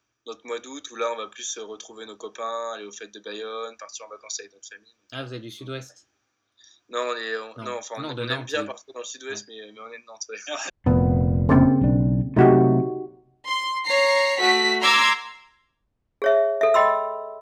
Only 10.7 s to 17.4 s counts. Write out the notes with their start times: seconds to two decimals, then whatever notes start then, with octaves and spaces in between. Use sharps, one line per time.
10.86 F1 A#2 B3
11.49 C#3 A#3 C4
11.81 B1 D4
12.37 C3 F#3 A3 D#4 F#4 G4
13.47 C6
13.85 C#5 A#5 C7
14.40 A3 F#4 B6
14.81 A#5 C6 D6 E6 G#6 C7
16.22 G#4 C#5 E5
16.61 A4 E5
16.74 D#5 G5 B5 C6 E6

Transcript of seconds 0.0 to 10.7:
notre mois d'août où là, on va plus retrouver nos copains, aller aux fêtes de Bayonne, partir en vacances avec notre famille. Ah, vous êtes du sud-ouest? Non, on est, non. enfin, on, aime bien partir dans le sud-ouest, mais, mais, on est de Nantes.